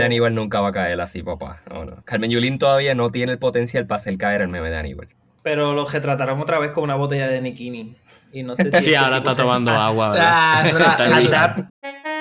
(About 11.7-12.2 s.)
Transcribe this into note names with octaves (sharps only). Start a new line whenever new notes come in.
C#4
D#4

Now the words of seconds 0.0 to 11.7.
Aníbal nunca va a caer así, papá. Carmen Yulín todavía no tiene el potencial para hacer caer el meme de Aníbal. Pero lo retrataron otra vez con una botella de Nikini. Y no sé si sí, ahora está tomando agua, ¿verdad?